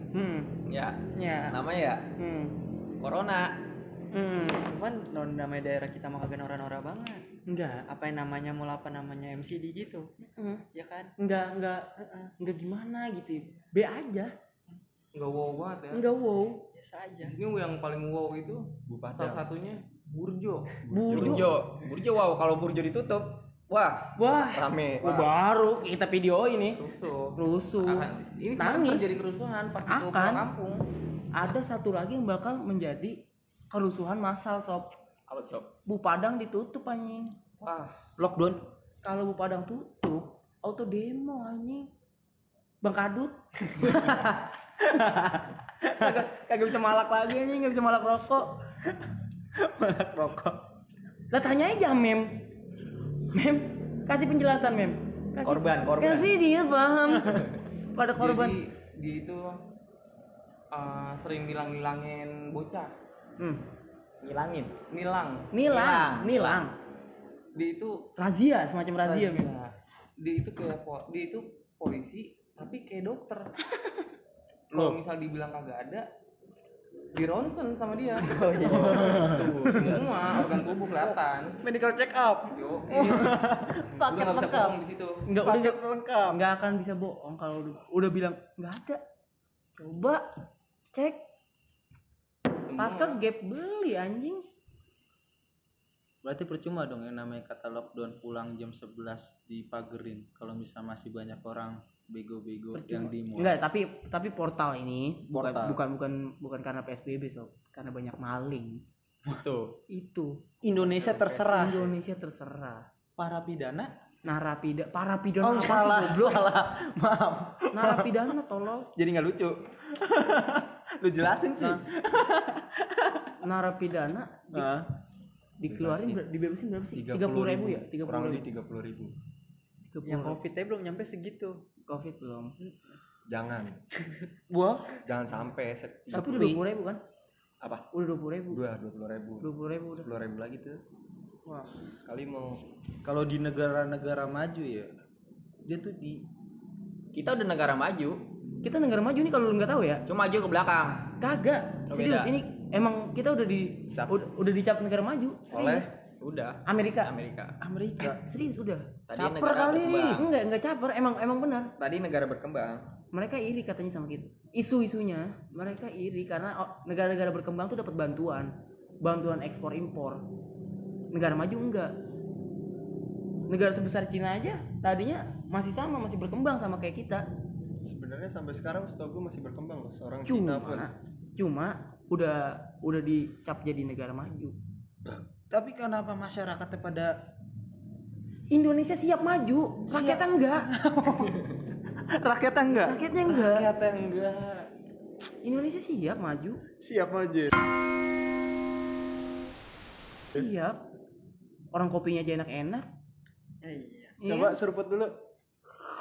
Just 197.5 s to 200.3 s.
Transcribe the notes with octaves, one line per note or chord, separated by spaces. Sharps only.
C4 D#4 F4 C6 F6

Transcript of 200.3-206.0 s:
siap. Orang kopinya aja enak-enak. Iya. Coba seruput dulu.